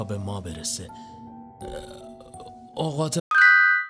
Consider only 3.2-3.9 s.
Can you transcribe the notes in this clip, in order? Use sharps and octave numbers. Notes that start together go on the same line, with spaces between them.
D#6 F#6 G6 B6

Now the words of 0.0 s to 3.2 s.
به ما برسه. اوقات